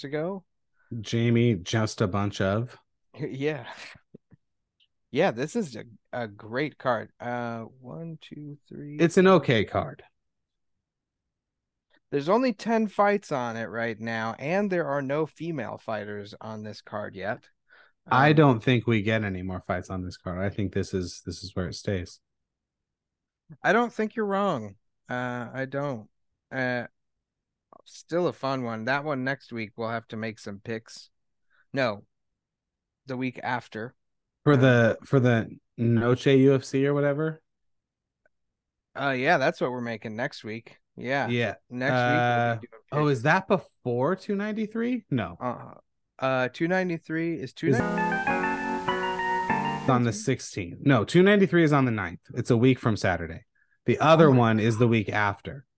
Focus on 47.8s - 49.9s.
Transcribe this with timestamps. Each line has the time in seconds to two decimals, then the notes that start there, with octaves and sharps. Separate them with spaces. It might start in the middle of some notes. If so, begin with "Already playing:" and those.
Already playing: F3 G#3 B3
47.98 A5
48.12 G5
48.27 F#3 A#3 C#4 G#5
48.43 A5
48.57 A5
48.88 F#3 B3 B5
49.03 A#5
49.19 A#5
49.50 D3 G3 A#3 A5
49.65 A#5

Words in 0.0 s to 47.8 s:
ago. Jamie, just a bunch of. Yeah. Yeah, this is a, a great card. Uh one, two, three. It's an okay card. There's only 10 fights on it right now, and there are no female fighters on this card yet. I Um, don't think we get any more fights on this card. I think this is this is where it stays. I don't think you're wrong. Uh I don't. Uh still a fun one. That one next week we'll have to make some picks. No. The week after. For the for the Noche UFC or whatever. Uh yeah, that's what we're making next week. Yeah. Yeah. Next Uh, week we'll Oh, is that before 293? No. uh uh 293 is two Is